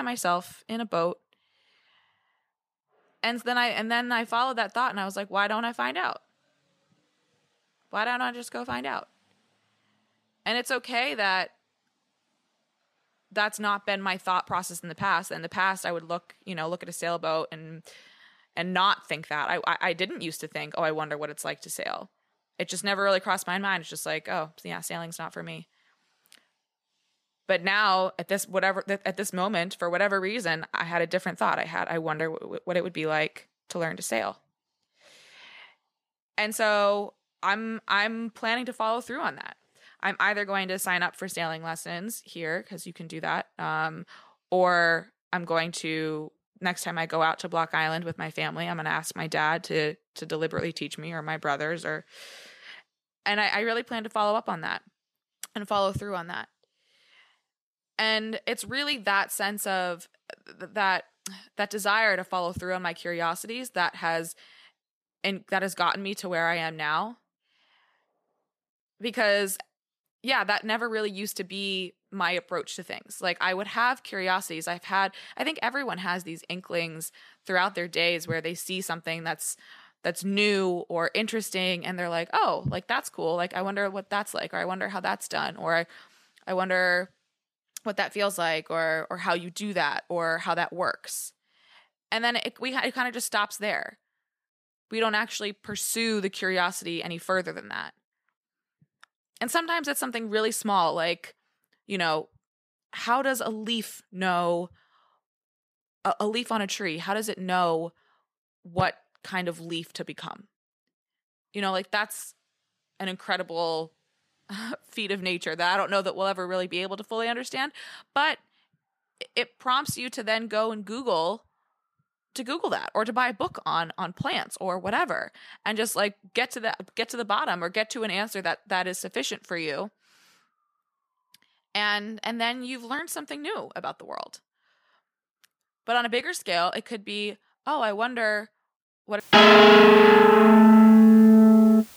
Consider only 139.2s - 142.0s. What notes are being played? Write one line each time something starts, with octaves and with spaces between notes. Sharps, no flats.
A3 G#4